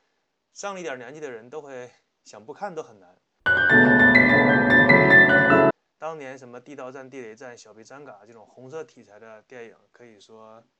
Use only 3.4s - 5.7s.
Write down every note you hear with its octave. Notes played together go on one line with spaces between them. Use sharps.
F#6
G6
C#2 B2 A3 A6
A6
A6
B6
C#2 B2 A3 A6
G6
A6
C#3 F#3 A3 E4 B6
A6
F#6
C#3 F#3 A3 E4 E6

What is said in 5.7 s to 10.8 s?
当年什么地道战、地雷战、小兵张嘎这种红色题材的电影，可以说。